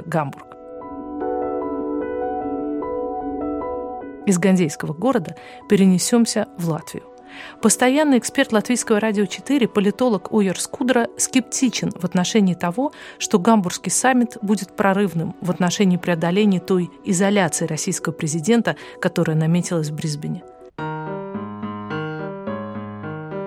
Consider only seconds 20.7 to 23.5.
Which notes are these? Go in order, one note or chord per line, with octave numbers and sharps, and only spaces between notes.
D#3 A#5
G3
G#2
G#2
D#3
G3
G#2 C#5
G#2
D#3
G3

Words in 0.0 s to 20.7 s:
Гамбург. Из Гандейского города перенесемся в Латвию. Постоянный эксперт Латвийского радио 4, политолог Уйер Скудра, скептичен в отношении того, что Гамбургский саммит будет прорывным в отношении преодоления той изоляции российского президента, которая наметилась в Брисбене.